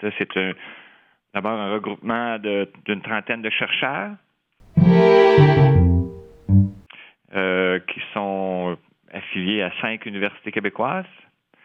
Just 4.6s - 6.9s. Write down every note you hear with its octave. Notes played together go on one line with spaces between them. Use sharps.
E3
F3 A3 E4 G4 A#4
D3
C#3
F2
G2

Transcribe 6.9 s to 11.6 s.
euh, qui sont affiliés à cinq universités québécoises.